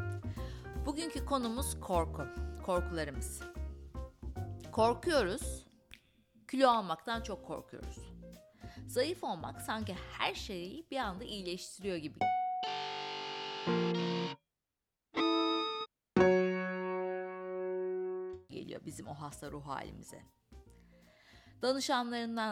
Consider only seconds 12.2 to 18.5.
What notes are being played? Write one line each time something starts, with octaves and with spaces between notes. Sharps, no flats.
F#5
G4 A4
F3 A#3
C#3 A#4
E4 A4 D#6
F#3 C#5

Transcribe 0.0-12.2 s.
Bugünkü konumuz korku, korkularımız. Korkuyoruz, kilo almaktan çok korkuyoruz. Zayıf olmak sanki her şeyi bir anda iyileştiriyor gibi